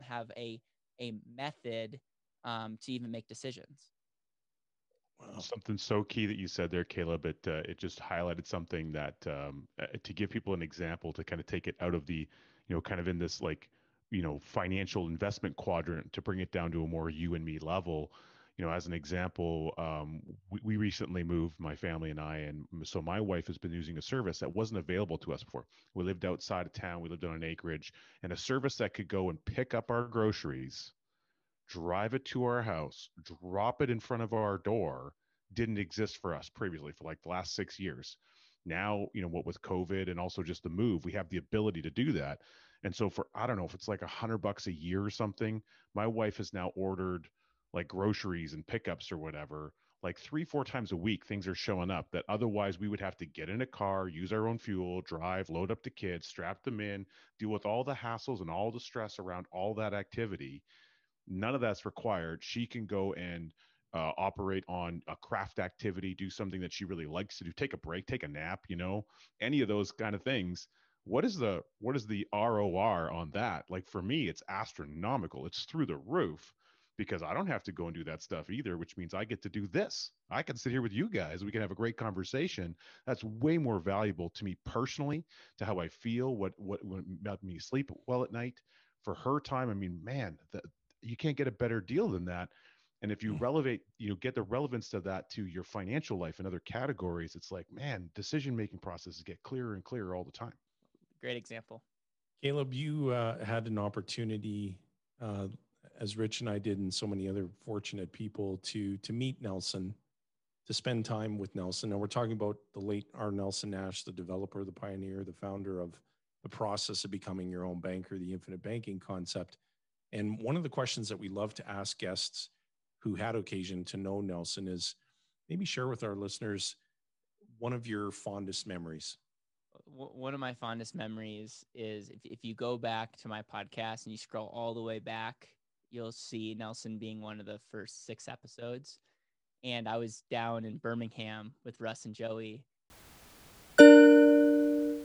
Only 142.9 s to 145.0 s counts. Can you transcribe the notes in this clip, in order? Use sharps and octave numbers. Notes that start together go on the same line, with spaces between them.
D4 A#4 D5 F#6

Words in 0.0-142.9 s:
have a a method um, to even make decisions Wow. Something so key that you said there, Caleb. It uh, it just highlighted something that um, uh, to give people an example to kind of take it out of the, you know, kind of in this like, you know, financial investment quadrant to bring it down to a more you and me level. You know, as an example, um, we, we recently moved, my family and I, and so my wife has been using a service that wasn't available to us before. We lived outside of town, we lived on an acreage, and a service that could go and pick up our groceries drive it to our house, drop it in front of our door didn't exist for us previously for like the last six years. now you know what with covid and also just the move we have the ability to do that and so for i don't know if it's like a hundred bucks a year or something my wife has now ordered like groceries and pickups or whatever like three four times a week things are showing up that otherwise we would have to get in a car use our own fuel drive load up the kids strap them in deal with all the hassles and all the stress around all that activity none of that's required she can go and uh, operate on a craft activity, do something that she really likes to do, take a break, take a nap, you know, any of those kind of things. What is the what is the ROR on that? Like for me, it's astronomical. It's through the roof because I don't have to go and do that stuff either, which means I get to do this. I can sit here with you guys. We can have a great conversation. That's way more valuable to me personally, to how I feel, what what what me sleep well at night. For her time, I mean, man, the, you can't get a better deal than that. And if you mm. relevate you know get the relevance of that to your financial life and other categories it's like man decision making processes get clearer and clearer all the time. Great example. Caleb you uh, had an opportunity uh, as rich and i did and so many other fortunate people to to meet nelson to spend time with nelson. And we're talking about the late r. Nelson nash the developer the pioneer the founder of the process of becoming your own banker the infinite banking concept and one of the questions that we love to ask guests who had occasion to know Nelson is maybe share with our listeners one of your fondest memories. One of my fondest memories is if, if you go back to my podcast and you scroll all the way back, you'll see Nelson being one of the first six episodes. And I was down in Birmingham with Russ and Joey,